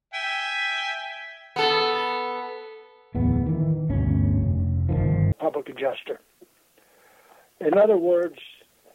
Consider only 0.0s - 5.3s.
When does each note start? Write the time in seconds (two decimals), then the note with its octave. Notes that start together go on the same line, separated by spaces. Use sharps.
0.14 E5 G5 G#5
1.56 B3 A4
3.15 D1 E2 B3
3.46 D#3 E3
3.90 G1 D2 B2 C#4
4.42 F1
4.89 G1 D2 D#3 F3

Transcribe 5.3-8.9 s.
public adjuster. In other words,